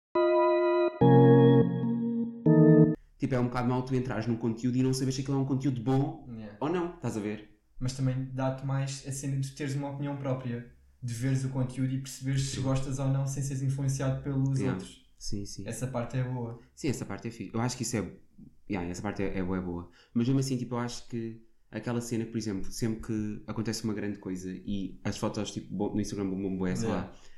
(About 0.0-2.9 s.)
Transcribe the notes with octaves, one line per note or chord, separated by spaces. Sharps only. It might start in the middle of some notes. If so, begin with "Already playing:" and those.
F4 D#5 B5
C3 F3 A#3 C#4 A#4 G#5
A#3
D#3 E3 A#3 D#4 A4